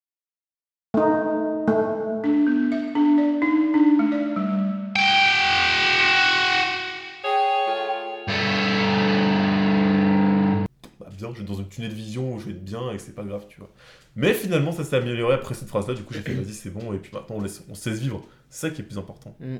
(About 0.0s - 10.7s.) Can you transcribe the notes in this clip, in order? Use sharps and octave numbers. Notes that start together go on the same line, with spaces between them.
A3 D#4
A3
D4
B3
E5
D4
D5
D#4
D4
A3
D5
G3
F#4 G5
G#4 C#5 G5
A3 F4
G2 A3